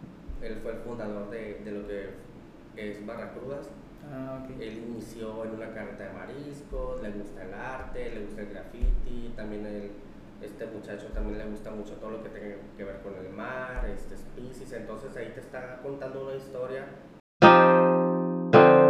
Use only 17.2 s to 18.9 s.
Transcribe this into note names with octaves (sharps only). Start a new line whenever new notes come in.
F3 C4 D#4 G4
D3 F3 C4 D#4